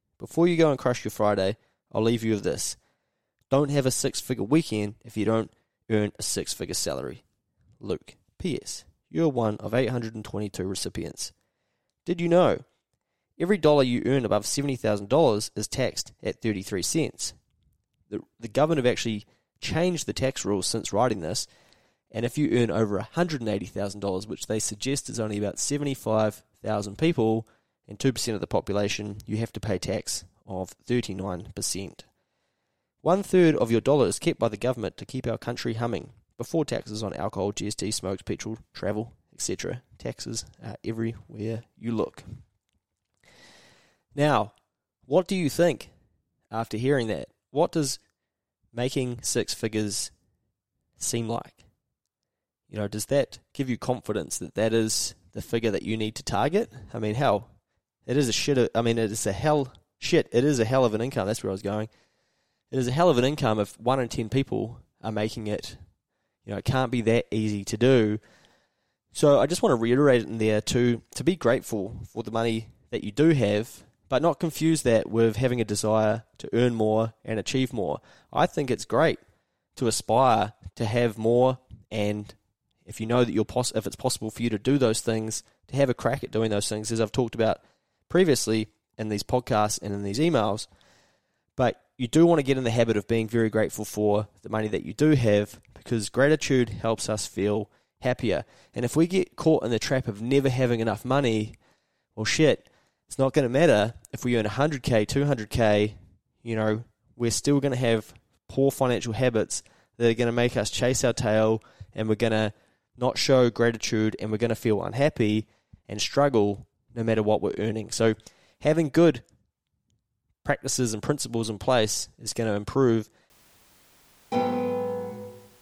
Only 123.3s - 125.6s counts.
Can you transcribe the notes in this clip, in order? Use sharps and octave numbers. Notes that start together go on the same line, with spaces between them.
G#2 F#3 B3 A4 B4 G5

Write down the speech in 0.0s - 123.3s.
before you go and crush your Friday, I'll leave you with this. Don't have a six figure weekend if you don't earn a six figure salary. Luke, P.S. You're one of 822 recipients. Did you know? Every dollar you earn above $70,000 is taxed at 33 cents. The, the government have actually changed the tax rules since writing this and if you earn over $180,000, which they suggest is only about 75,000 people and 2% of the population, you have to pay tax of 39%. One third of your dollar is kept by the government to keep our country humming before taxes on alcohol, GST, smokes, petrol, travel, etc. Taxes are everywhere you look. Now, what do you think after hearing that? What does making six figures seem like? you know, does that give you confidence that that is the figure that you need to target? I mean, hell, it is a shit. I mean, it is a hell shit. It is a hell of an income. That's where I was going. It is a hell of an income if one in ten people are making it. You know, it can't be that easy to do. So I just want to reiterate it in there to to be grateful for the money that you do have, but not confuse that with having a desire to earn more and achieve more. I think it's great to aspire to have more and if you know that you're poss- if it's possible for you to do those things, to have a crack at doing those things, as I've talked about previously in these podcasts and in these emails. But you do want to get in the habit of being very grateful for the money that you do have because gratitude helps us feel happier. And if we get caught in the trap of never having enough money, well, shit, it's not going to matter if we earn 100k, 200k, you know, we're still going to have poor financial habits that are going to make us chase our tail and we're going to not show gratitude, and we're going to feel unhappy and struggle no matter what we're earning. So, having good practices and principles in place is going to improve